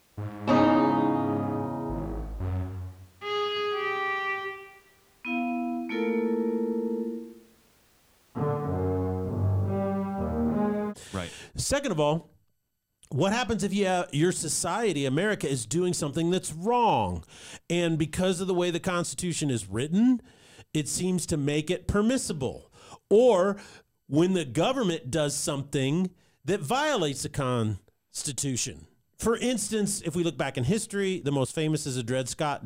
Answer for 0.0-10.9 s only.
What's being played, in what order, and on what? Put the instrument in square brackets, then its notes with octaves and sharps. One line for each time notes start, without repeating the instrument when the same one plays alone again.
[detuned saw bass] G#2
[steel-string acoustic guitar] E2 C#3 D#4
[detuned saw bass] G#1
F#2
[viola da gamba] G#4
G4
[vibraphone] B3 E4 F5
A3 A#3 E4 F4 A4 A#4
[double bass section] D3
F#2
G1
G3
D#2
G#3